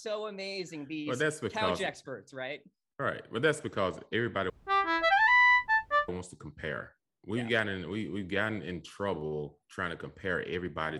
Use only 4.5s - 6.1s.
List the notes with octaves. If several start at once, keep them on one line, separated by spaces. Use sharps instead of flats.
G4
E4
E5
G5
A5
B5
A5
D5